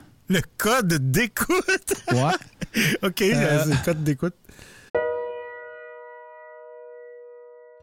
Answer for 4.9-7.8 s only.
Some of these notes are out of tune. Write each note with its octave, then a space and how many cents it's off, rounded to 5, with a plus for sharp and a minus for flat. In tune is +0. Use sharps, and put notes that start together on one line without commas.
B4 -40 D#5 -5